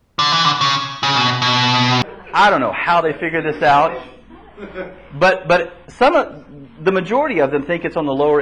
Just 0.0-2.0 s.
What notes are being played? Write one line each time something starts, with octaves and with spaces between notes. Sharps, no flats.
D3
E3
D3
C#3
C#3
B2
B2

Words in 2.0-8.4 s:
I don't know how they figure this out. But but some of, the majority of them think it's on the lower